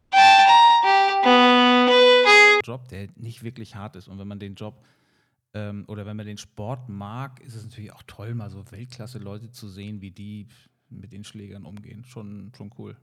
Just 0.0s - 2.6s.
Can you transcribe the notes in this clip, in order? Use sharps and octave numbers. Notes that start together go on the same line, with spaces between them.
G5 A5
A#5
G4
B3
B4
G#4